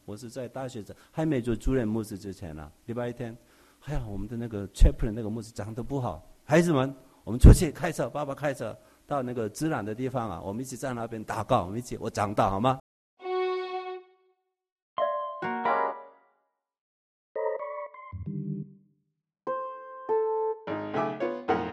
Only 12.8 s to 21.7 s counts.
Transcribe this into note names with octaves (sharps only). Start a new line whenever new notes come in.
F#4
D5 E5 F5 C6
A#3 F#4
G3 G#3 C#4 A#4 F5 B5 D6
A4 C5 C#5 D#5 A#5 B5
D5 B5 C#6
C6
E2 G2
D3 D#3 G3
C5
A4
G#1 D#4
B1 C#3 A3 E5 G#5 D6
B3 F4 C#5
B1 F2 A2 A#4 F#5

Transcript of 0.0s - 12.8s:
我是在大学在还没做主任牧师之前呢，礼拜天，哎呀，我们的那个 chaplain 那个牧师长得不好，孩子们，我们出去开车，爸爸开车 到那个自然的地方啊，我们一起在那边祷告，我们一起我长大好吗？